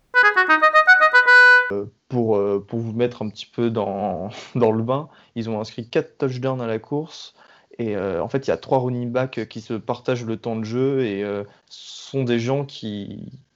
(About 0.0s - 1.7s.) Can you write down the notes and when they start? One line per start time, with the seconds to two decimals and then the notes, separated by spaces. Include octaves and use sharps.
0.15 B4
0.23 G#4
0.37 F#4
0.49 D#4
0.62 D#5
0.75 D#5
0.88 F#5
1.01 D#5
1.14 B4
1.27 B4